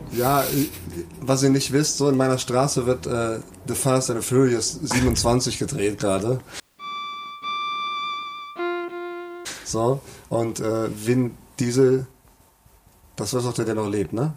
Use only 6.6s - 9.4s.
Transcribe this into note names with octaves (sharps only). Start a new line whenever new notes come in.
D6
D6
F4
F4